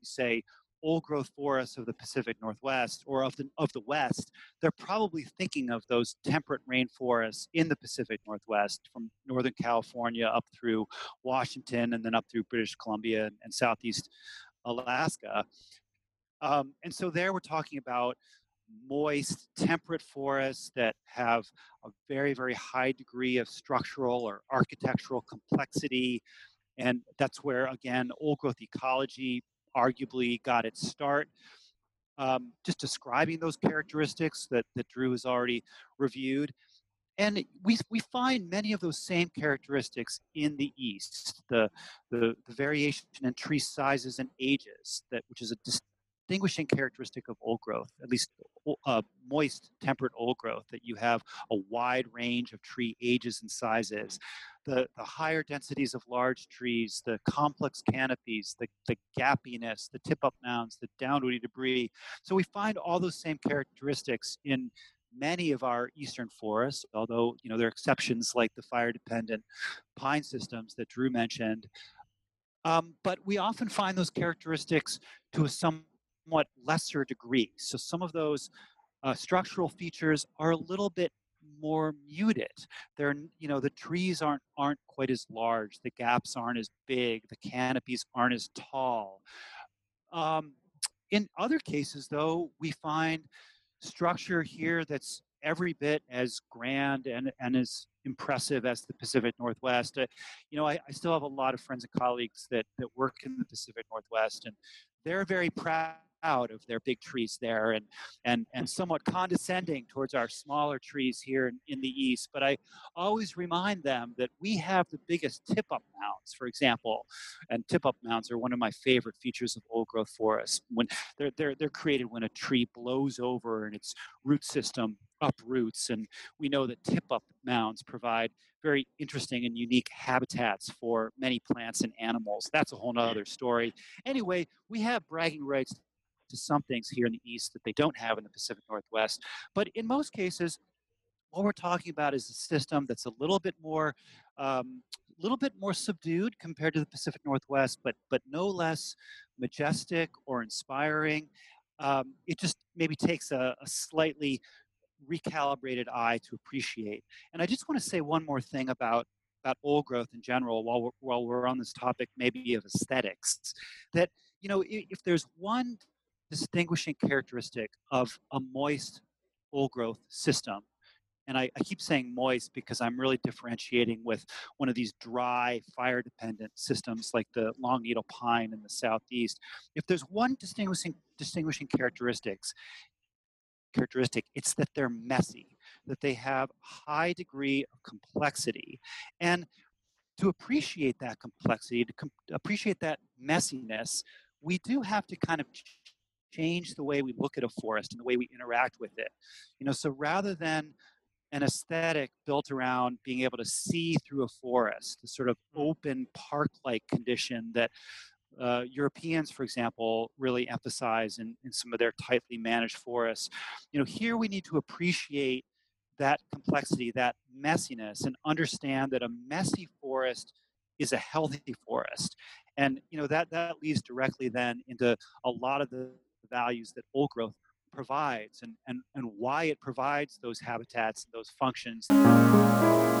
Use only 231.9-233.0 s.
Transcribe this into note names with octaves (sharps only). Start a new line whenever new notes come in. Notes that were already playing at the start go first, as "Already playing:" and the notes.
Already playing: G#3 C#4
A#2
G#3
E4